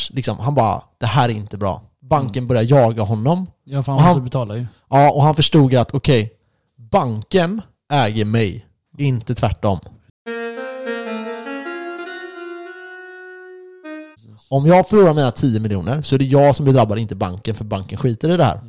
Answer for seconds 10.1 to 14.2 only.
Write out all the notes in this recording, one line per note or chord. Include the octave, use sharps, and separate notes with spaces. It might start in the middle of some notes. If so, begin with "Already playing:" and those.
A#3
C4
A#3
A3
A#3
C#4
F4
F4
F4
F#4
F4
F#4
D#4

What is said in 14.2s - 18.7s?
Om jag förlorar mina 10 miljoner så är det jag som blir drabbad, inte banken, för banken skiter i det här.